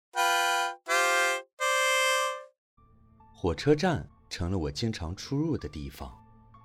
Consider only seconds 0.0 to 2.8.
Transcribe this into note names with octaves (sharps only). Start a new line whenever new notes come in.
F4 B4 G5
F4 G4 C5
C5 D5